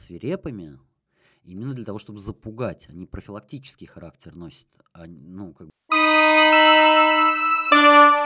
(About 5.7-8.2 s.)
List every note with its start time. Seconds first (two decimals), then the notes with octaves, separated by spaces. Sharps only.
5.92 D#4 B5 D#6
6.52 E6
7.72 D4 D5